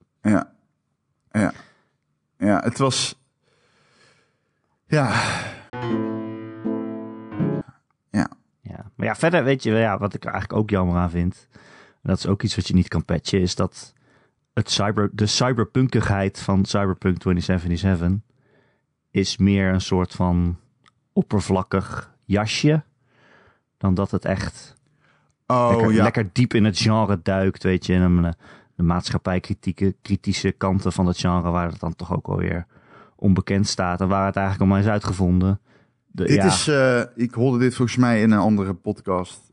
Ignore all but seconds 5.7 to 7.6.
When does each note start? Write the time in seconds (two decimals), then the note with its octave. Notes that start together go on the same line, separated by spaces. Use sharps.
5.73 B2
5.82 A#2
5.90 A2 A3 C4 E4
6.65 A3 C4 E4
7.32 G#2
7.39 A2 D3 F3 G#3 C#4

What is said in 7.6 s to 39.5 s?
Ja. Ja. Maar ja, verder weet je, ja, wat ik er eigenlijk ook jammer aan vind. En dat is ook iets wat je niet kan patchen, is dat het cyber, de cyberpunkigheid van Cyberpunk 2077 is meer een soort van oppervlakkig jasje. Dan dat het echt Oh lekker, ja. lekker diep in het genre duikt, weet je. En de, de maatschappijkritieke kritische kanten van het genre, waar het dan toch ook alweer onbekend staat. En waar het eigenlijk allemaal is uitgevonden. De, Dit ja, is, eh, ik hoorde dit volgens mij in een andere podcast.